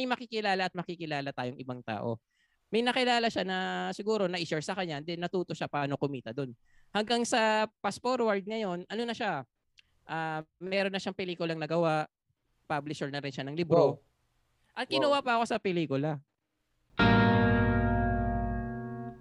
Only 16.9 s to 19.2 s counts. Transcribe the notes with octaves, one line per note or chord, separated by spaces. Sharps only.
A1 G2 B2 A#3 A#4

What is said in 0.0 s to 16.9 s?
makikilala at makikilala tayong ibang tao. May nakilala siya na siguro na i-share sa kanya, then natuto siya paano kumita doon. Hanggang sa fast forward ngayon, ano na siya? Ah, meron na siyang pelikulang nagawa. Publisher na rin siya ng libro. Wow. At kinuha pa ako sa pelikula.